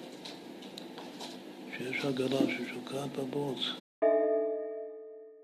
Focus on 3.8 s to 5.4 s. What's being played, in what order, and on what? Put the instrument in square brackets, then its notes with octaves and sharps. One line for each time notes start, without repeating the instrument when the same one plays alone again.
[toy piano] D4 D#4 A4 D#5 E5 G#5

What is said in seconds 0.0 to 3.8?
שיש עגלה ששוקעת בבוץ,